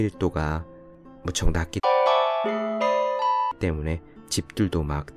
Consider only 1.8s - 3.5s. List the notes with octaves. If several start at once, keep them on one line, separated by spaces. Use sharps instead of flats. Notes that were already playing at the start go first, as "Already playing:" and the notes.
C5 D5 F#5 G5 B5 D6
E5 G#5 A5 C#6 D6
A3 G#4 E5 C7
C5 D5 B5 D#6 C7
A5 B5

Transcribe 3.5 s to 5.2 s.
때문에 집들도 막